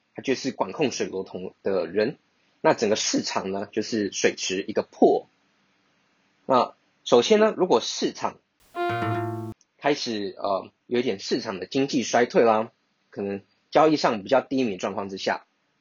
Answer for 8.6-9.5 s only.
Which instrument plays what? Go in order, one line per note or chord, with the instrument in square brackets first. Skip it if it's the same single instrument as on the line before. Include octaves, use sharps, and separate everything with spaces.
[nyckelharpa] F4
[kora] A#2
A2
A2